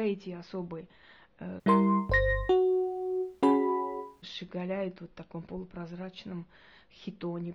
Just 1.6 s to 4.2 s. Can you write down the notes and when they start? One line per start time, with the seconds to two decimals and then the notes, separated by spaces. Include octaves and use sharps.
1.66 G3 E4 A#4 C6
2.09 G1 C5 A#6
2.49 F#4
3.43 C#4 F#4 G#4 B5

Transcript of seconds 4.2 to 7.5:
щеголяет вот в таком полупрозрачном хитоне